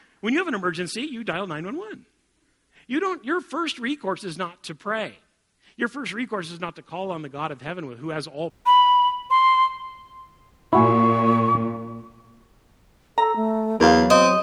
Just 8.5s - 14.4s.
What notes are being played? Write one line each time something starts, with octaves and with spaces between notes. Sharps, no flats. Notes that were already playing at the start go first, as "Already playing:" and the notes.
B5
C6
A#2 E4 F#4 G#5 C#6
A4 A#5
A3
E2 F#3 A#4 F5
C4 D#5